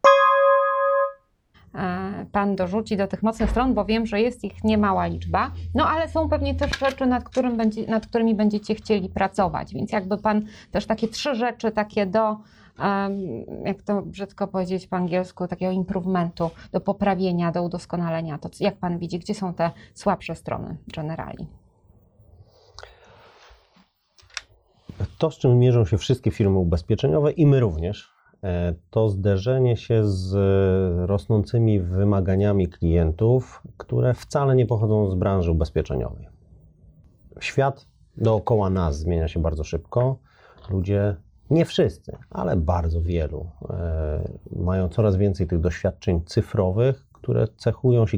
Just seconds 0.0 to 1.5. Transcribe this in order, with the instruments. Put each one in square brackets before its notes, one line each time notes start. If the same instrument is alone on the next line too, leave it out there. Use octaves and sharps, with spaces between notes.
[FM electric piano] C#5 C6 D#6 G#6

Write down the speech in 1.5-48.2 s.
e, Pan dorzuci do tych mocnych stron, bo wiem, że jest ich niemała liczba. No ale są pewnie też rzeczy, nad, którym będzie, nad którymi będziecie chcieli pracować. Więc jakby Pan też takie trzy rzeczy, takie do, jak to brzydko powiedzieć po angielsku, takiego improvementu, do poprawienia, do udoskonalenia, to jak Pan widzi, gdzie są te słabsze strony generali? To, z czym mierzą się wszystkie firmy ubezpieczeniowe i my również, e, to zderzenie się z rosnącymi wymaganiami klientów, które wcale nie pochodzą z branży ubezpieczeniowej. Świat dookoła nas zmienia się bardzo szybko. Ludzie, nie wszyscy, ale bardzo wielu, e, mają coraz więcej tych doświadczeń cyfrowych, które cechują się